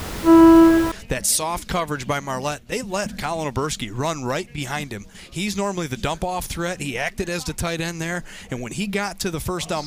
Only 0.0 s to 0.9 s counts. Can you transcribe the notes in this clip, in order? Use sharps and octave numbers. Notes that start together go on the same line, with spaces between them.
E4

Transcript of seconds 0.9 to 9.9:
that soft coverage by Marlette. They let Colin Oberski run right behind him. He's normally the dump off threat. He acted as the tight end there, and when he got to the first down